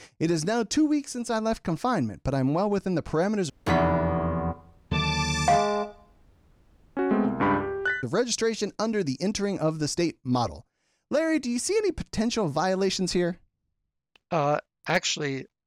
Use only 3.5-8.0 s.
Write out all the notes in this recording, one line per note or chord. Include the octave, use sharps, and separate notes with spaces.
F1 E2 B3 B6
D#2 D3 F#3 A5 D6
G#3 F5
C#4 F#4
G#3 A3 B3 C4
C2
C#2 G2 G4 B5
G4
F#6 A6 B6